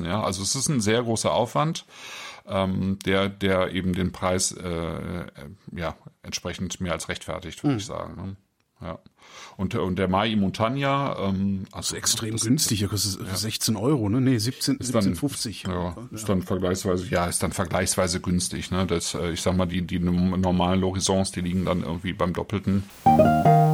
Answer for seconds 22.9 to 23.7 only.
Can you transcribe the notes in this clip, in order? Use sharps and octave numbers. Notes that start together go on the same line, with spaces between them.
D#2 G5
D#5
F5
D#3 F5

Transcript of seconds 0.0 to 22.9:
Ja, also es ist ein sehr großer Aufwand, ähm, der, der eben den Preis äh, ja entsprechend mehr als rechtfertigt, würde mhm. ich sagen. Ne? Ja. Und, und der Mai Montagna, ähm, also extrem günstig, der kostet ja. 16 Euro, ne? Nee, 17, 17,50. Ja, ja, ist dann vergleichsweise, ja, ist dann vergleichsweise günstig, ne? Das, äh, ich sag mal, die, die normalen Lorisons, die liegen dann irgendwie beim Doppelten.